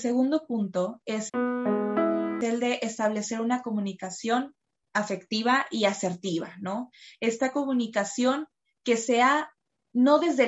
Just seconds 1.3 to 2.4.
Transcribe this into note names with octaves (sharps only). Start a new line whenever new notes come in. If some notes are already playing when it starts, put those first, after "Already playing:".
B3
G#3
E4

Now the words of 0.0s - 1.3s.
segundo punto es